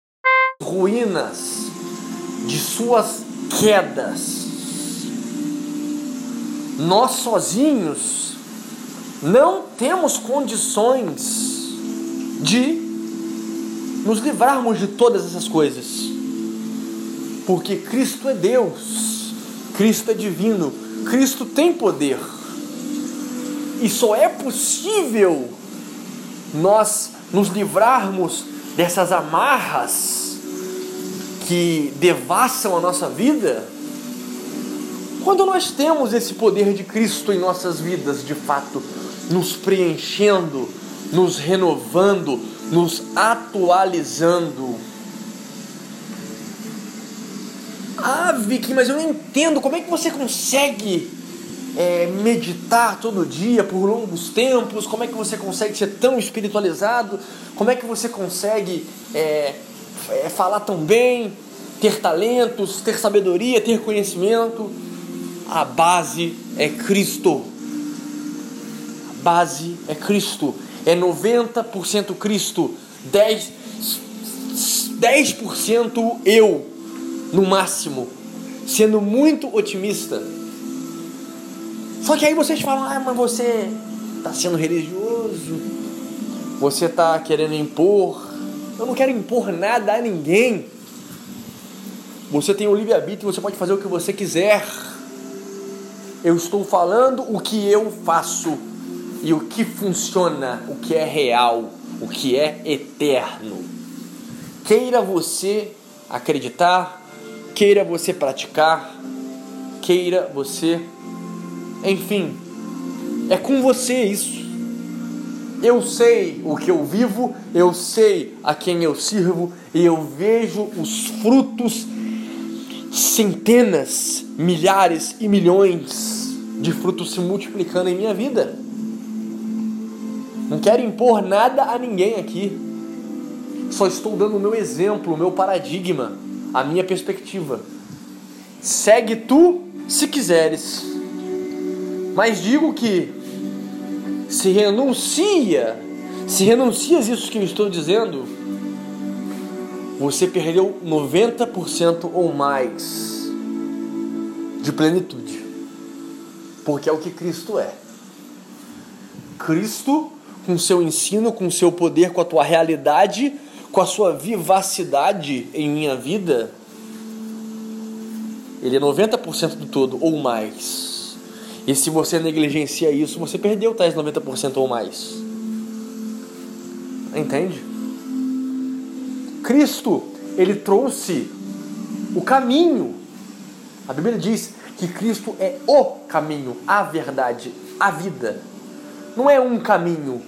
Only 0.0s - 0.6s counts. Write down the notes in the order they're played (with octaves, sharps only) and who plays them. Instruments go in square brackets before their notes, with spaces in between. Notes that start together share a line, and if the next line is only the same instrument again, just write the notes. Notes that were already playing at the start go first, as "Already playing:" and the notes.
[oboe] C5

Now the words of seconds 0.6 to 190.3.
ruínas, de suas quedas. Nós sozinhos não temos condições de nos livrarmos de todas essas coisas, porque Cristo é Deus, Cristo é divino, Cristo tem poder. E só é possível nós nos livrarmos dessas amarras que devassam a nossa vida quando nós temos esse poder de Cristo em nossas vidas, de fato, nos preenchendo, nos renovando, nos atualizando. Ah, Vicky, mas eu não entendo como é que você consegue é, meditar todo dia por longos tempos? Como é que você consegue ser tão espiritualizado? Como é que você consegue é, é, falar tão bem, ter talentos, ter sabedoria, ter conhecimento? A base é Cristo. A base é Cristo. É 90% Cristo, 10%, 10 eu, no máximo, sendo muito otimista só que aí vocês falam, ah, mas você está sendo religioso, você está querendo impor. Eu não quero impor nada a ninguém. Você tem o livre-arbítrio, você pode fazer o que você quiser. Eu estou falando o que eu faço e o que funciona, o que é real, o que é eterno. Queira você acreditar, queira você praticar, queira você enfim, é com você isso. Eu sei o que eu vivo, eu sei a quem eu sirvo e eu vejo os frutos, centenas, milhares e milhões de frutos se multiplicando em minha vida. Não quero impor nada a ninguém aqui. Só estou dando o meu exemplo, o meu paradigma, a minha perspectiva. Segue tu se quiseres mas digo que se renuncia, se renuncias isso que eu estou dizendo, você perdeu 90% ou mais de plenitude. Porque é o que Cristo é. Cristo, com seu ensino, com seu poder, com a tua realidade, com a sua vivacidade em minha vida, ele é 90% do todo ou mais. E se você negligencia isso, você perdeu tais 90% ou mais. Entende? Cristo, ele trouxe o caminho. A Bíblia diz que Cristo é o caminho, a verdade, a vida. Não é um caminho,